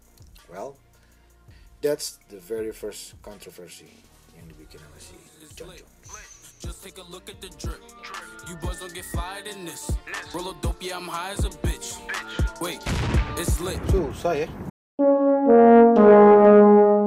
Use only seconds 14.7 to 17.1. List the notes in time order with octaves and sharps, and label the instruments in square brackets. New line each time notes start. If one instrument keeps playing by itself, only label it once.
[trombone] C#4
A#3
G#3
G#3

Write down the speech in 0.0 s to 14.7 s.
Well, that's the very first controversy yang dibikin sama si John Jones. Just take a look at the drip. You boys don't get fired in this. Roll a dope, yeah, I'm high as a bitch. Wait, it's lit. Susah ya